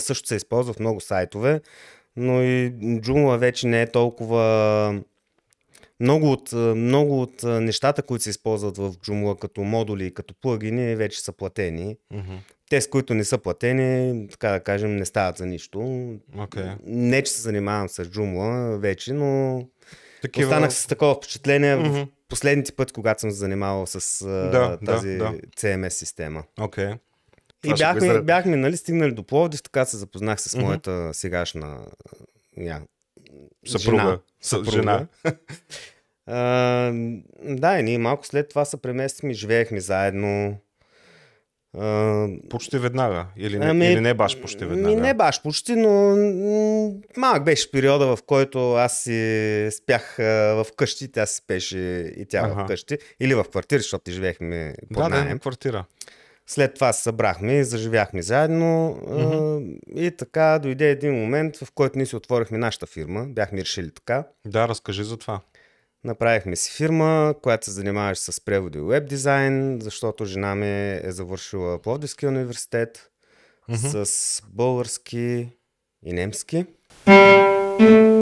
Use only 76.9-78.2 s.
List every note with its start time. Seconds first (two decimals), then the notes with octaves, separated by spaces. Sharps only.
77.08 G3
77.79 A3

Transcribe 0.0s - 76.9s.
също се използва в много сайтове, но и Joomla вече не е толкова... Много от, много от нещата, които се използват в Joomla като модули и като плагини, вече са платени. Mm-hmm. Те, с които не са платени, така да кажем, не стават за нищо. Okay. Не, че се занимавам с Joomla вече, но Такива... останах с такова впечатление mm-hmm. в последните път, когато съм се занимавал с да, тази да, да. CMS система. Okay. И бяхме, бяхме нали, стигнали до Пловдив, така се запознах с mm-hmm. моята сегашна я, съпруга. Жена. съпруга. жена. а, да, и ние малко след това се преместихме, живеехме заедно. Uh, почти веднага. Или не, ами, или не баш почти веднага? Ми не баш почти, но малък беше периода, в който аз си спях в къщи, тя си спеше и тя ага. в къщи. Или в квартира, защото живеехме под да. Да, квартира. След това се събрахме и заживяхме заедно. Uh-huh. И така дойде един момент, в който ние си отворихме нашата фирма. Бяхме решили така. Да, разкажи за това. Направихме си фирма, която се занимаваше с преводи и веб дизайн, защото жена ми е завършила Пловдивския университет mm-hmm. с български и немски.